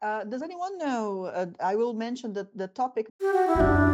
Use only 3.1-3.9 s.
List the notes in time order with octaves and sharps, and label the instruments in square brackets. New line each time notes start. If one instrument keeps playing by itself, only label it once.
[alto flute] G4
F#4
E4
[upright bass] E2
[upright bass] F#2 [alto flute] D4